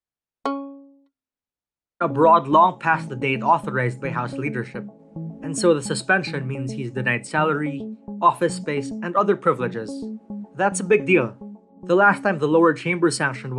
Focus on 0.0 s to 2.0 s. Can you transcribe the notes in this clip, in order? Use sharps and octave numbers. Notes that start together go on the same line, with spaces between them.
C#4